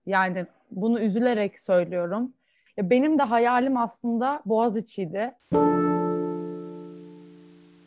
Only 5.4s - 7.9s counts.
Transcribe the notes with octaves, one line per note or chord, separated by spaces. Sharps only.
F3 D4 A4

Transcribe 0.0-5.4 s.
Yani bunu üzülerek söylüyorum. Benim de hayalim aslında Boğaziçi'ydi.